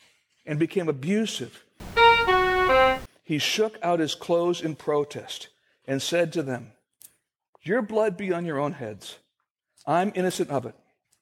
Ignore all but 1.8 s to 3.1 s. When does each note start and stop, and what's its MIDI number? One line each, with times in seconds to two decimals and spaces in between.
1.97 2.21 70
2.28 2.66 66
2.69 2.91 60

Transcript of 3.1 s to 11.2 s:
he shook out his clothes in protest and said to them, Your blood be on your own heads. I'm innocent of it.